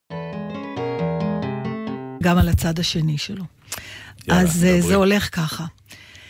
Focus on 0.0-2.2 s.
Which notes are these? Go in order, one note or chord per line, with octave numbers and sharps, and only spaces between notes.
E2 A4 B4
G#3
C#4 C5
B4
B2 G#4 A#4
E2
G#3
C3
A3
C3